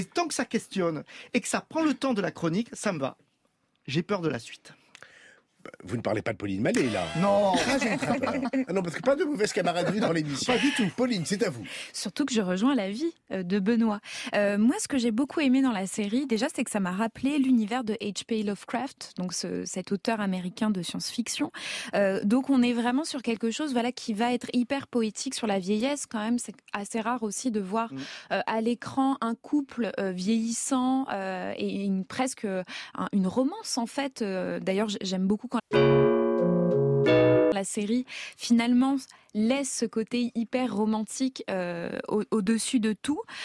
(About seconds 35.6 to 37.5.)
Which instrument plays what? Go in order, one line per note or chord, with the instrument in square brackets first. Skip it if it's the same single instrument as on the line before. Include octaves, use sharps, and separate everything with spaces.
[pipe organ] C#3 [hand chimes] A#3 F4 G#4 C#5
[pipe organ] F3
C#3
[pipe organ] B2 [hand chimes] D#4 G#4 B4 D#5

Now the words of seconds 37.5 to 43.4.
la série finalement laisse ce côté hyper romantique euh, au- au-dessus de tout.